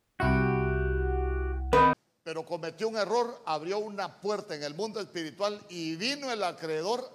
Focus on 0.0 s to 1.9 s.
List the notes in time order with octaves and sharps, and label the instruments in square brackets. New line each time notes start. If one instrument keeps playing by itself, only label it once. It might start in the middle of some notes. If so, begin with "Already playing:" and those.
[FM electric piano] C2 E4 F#5 [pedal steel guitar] F#4 G4
[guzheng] D#3 [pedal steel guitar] B3 C4 [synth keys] B4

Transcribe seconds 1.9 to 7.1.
pero cometió un error, abrió una puerta en el mundo espiritual y vino el acreedor